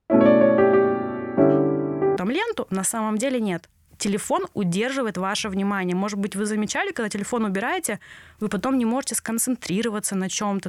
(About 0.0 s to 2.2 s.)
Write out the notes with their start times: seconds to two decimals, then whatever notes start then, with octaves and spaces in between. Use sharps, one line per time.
0.10 B2 A3 C#4 E4
0.21 C#5
0.25 D5
0.41 C#5
0.58 G4
0.73 G4
1.37 D3 G3 C#4 E4
2.02 G4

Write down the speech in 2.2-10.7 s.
там ленту, на самом деле нет телефон удерживает ваше внимание. Может быть, вы замечали, когда телефон убираете, вы потом не можете сконцентрироваться на чем-то.